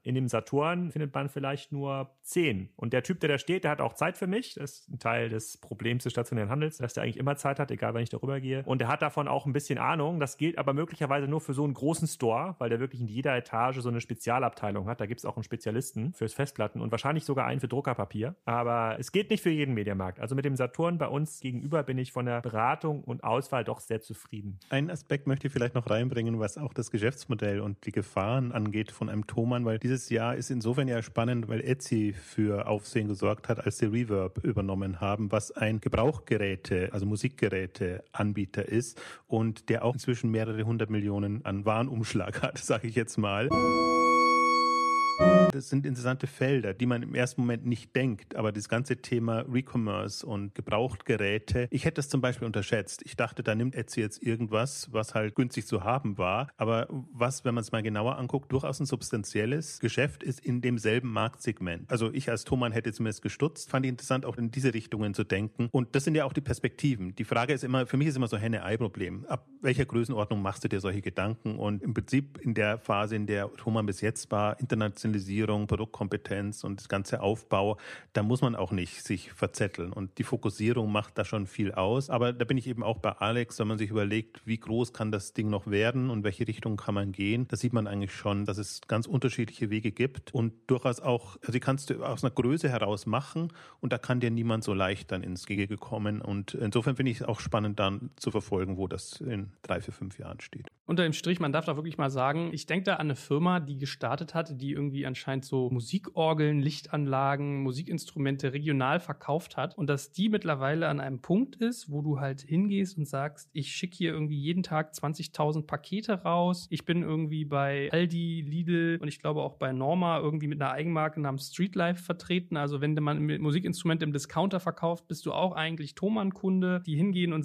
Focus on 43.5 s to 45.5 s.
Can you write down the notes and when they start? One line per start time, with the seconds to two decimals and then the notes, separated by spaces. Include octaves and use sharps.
43.51 B3 E4 C#6
45.19 F3 F#3 C#4 D#5